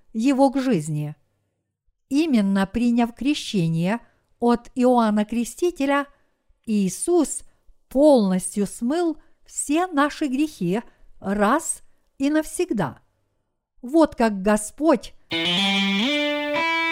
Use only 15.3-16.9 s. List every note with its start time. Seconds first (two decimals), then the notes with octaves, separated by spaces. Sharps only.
15.33 E3
15.45 F3
15.58 G3
16.07 D4
16.56 E4